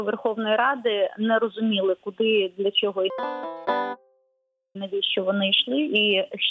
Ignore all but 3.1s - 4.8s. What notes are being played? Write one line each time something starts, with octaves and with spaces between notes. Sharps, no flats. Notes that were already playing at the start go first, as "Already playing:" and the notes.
Already playing: C5
B3 D4
E3
G3 B3 D4